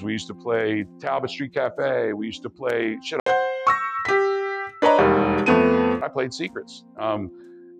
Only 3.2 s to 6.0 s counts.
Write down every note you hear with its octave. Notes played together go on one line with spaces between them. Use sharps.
C5 F#5 G6
C#6 E6 A#6
G4 B6
D4 B4 C#5 D#5 A#5
E1 D#2 D#3 G3
F2 A3 B3 A5 D#7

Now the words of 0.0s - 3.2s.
We used to play Talbot Street Cafe. We used to play shit.